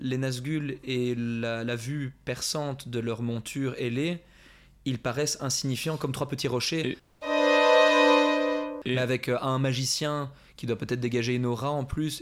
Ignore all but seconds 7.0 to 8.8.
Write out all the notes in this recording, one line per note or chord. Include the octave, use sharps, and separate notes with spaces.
D4 B4 C5 D#5